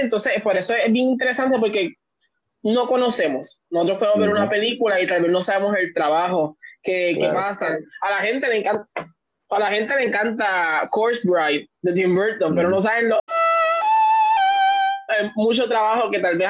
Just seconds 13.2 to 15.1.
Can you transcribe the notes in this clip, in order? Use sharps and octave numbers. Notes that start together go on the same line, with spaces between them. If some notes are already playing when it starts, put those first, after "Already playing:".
E5
A5
G5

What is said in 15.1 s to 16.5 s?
el mucho trabajo que tal vez